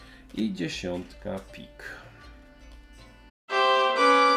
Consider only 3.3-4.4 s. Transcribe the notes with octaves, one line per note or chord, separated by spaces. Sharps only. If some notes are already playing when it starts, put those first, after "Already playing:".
G4 C5 E5
C#4 B4 D6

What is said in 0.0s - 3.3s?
I dziesiątka pik.